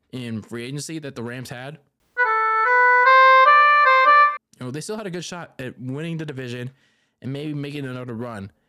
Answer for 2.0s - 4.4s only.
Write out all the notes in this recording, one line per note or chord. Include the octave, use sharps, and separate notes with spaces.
B4
A4
B4
C5
D5
C5
D5